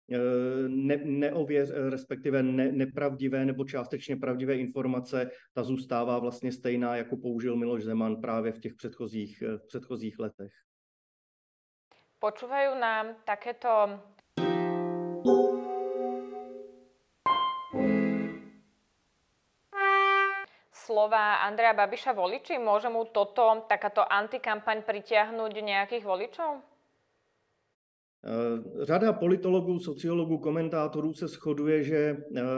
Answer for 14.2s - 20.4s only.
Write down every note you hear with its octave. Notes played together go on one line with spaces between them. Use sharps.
F3 D#4 G4 E5
B3 G4 G#4 C5 F#5
C6
E3 G#3 C4 A4 C5
G4